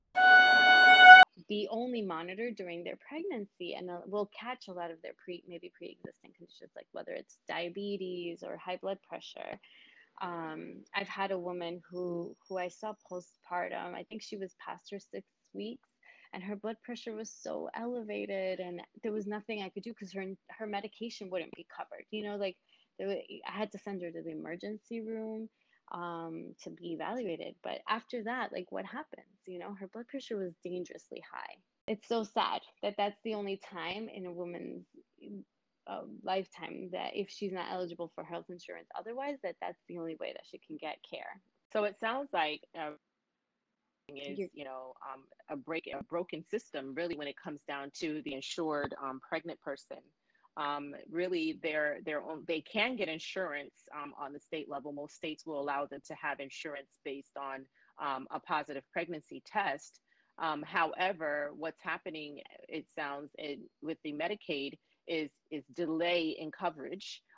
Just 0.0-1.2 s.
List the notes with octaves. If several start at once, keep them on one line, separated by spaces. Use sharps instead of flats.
F#5